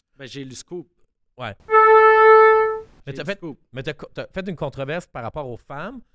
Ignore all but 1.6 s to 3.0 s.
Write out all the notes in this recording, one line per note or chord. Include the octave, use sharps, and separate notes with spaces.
A4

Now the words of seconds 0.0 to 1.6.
Ben, j'ai lu Scoop. Ouais.